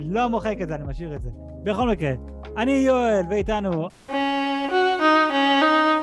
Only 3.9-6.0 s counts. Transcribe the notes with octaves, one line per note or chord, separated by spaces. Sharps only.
C#4
F#4
D#4
C#4
D#4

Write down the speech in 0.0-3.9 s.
לא מוחק את זה, אני משאיר את זה. בכל מקרה, אני יואל, ואיתנו